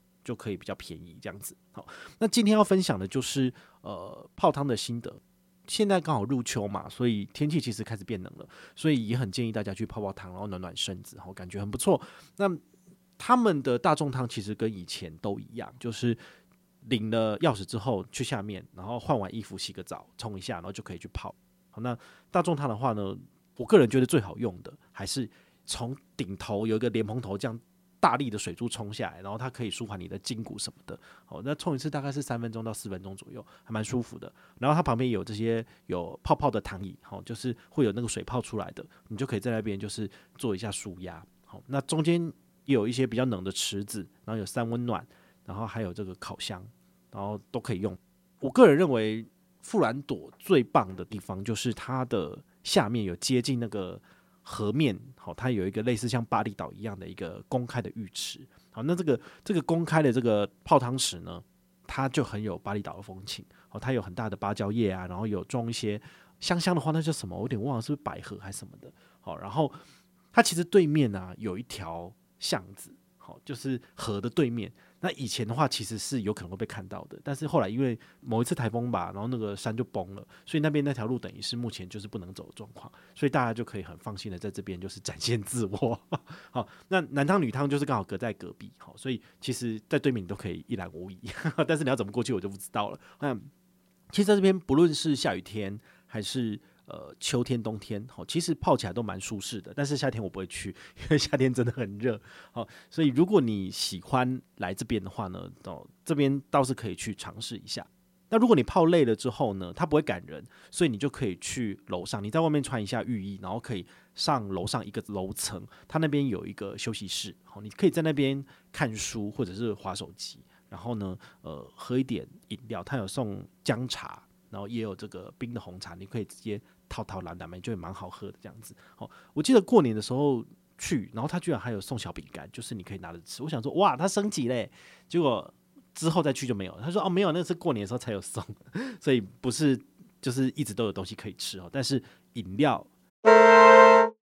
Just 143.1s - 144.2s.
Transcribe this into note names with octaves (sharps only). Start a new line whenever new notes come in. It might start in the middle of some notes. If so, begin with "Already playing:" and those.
A3 A4 A#4 C5